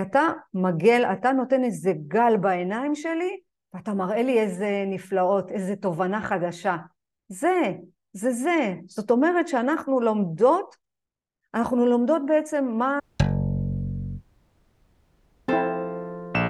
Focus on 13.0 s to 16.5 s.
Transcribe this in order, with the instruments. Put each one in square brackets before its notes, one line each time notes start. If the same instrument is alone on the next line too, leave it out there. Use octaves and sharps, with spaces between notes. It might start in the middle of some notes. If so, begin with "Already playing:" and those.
[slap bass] F#1
[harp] F3 A4 C5 [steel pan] C4 E4
[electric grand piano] A#1 E7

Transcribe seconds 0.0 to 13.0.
אתה מגל, אתה נותן איזה גל בעיניים שלי, ואתה מראה לי איזה נפלאות, איזה תובנה חדשה. זה, זה זה. זאת אומרת שאנחנו לומדות, אנחנו לומדות בעצם מה